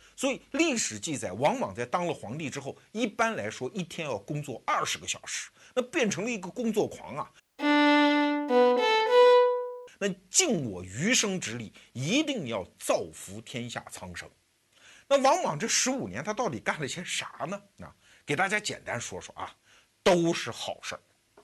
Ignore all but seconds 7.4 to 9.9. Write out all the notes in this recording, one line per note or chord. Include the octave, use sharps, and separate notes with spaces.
D4
B3
A4
B4